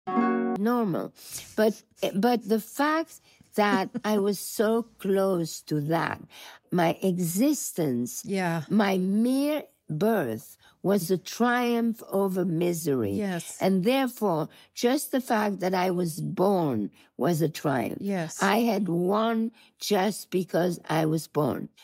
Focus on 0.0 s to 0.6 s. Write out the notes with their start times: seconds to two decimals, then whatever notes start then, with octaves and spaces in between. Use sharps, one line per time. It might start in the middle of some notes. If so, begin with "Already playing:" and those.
0.07 F#3
0.11 C#4
0.16 A#3
0.21 F#4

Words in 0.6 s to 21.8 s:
normal. But, but the fact that I was so close to that, my existence, Yeah. my mere birth was a triumph over misery. Yes. And therefore, just the fact that I was born was a triumph. Yes. I had won just because I was born.